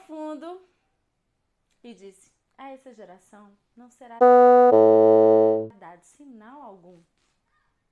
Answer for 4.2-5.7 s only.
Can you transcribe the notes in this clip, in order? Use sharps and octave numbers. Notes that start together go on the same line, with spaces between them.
B3
A2